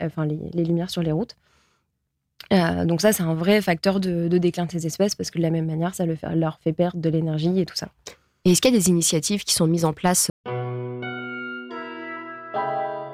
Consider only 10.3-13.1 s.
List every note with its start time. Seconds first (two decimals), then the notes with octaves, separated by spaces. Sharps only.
10.46 B2 B3
11.02 F#5 F6
11.71 E4 A#4
12.18 E4
12.54 C#3 A3 D#5 G5 B5